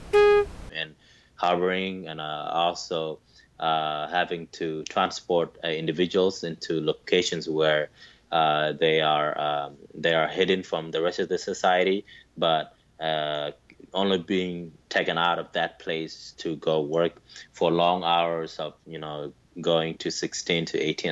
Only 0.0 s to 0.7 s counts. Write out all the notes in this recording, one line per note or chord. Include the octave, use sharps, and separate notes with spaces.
G#4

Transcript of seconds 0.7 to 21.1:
in harboring and also having to transport individuals into locations where uh, they are um, they are hidden from the rest of the society, but uh, only being taken out of that place to go work for long hours of you know going to 16 to 18